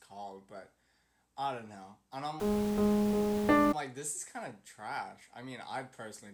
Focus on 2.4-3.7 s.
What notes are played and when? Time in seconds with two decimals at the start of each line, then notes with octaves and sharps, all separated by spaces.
2.41 G#3
2.78 G#3
3.13 G#3
3.49 D4